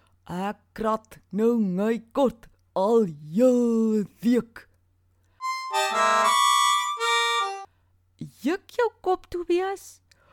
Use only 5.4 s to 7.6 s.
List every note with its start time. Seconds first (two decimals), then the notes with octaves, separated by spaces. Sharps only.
5.41 C6
5.73 G4 D#5 A5
5.92 G#3 A#3 E5
6.24 B5 C#6 D6
6.99 A#4 D6
7.41 G4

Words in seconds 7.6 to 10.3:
Juk jou kop Tobias.